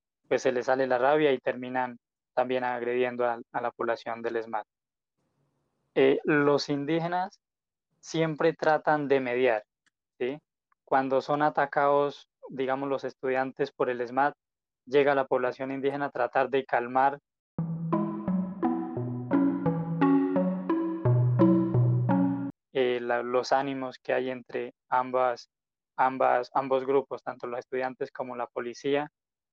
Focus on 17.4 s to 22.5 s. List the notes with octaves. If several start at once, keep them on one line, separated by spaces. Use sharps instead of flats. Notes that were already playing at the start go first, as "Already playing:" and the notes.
E3
G#3 E4
F#3
B3 E4
B2
F#3 C#4 E4
E3
C#4 F#4
F#3
E4
B2
F#3 E4
B2
F#3 C#4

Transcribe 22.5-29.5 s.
eh, los ánimos que hay entre ambas, ambas, ambos grupos, tanto los estudiantes como la policía,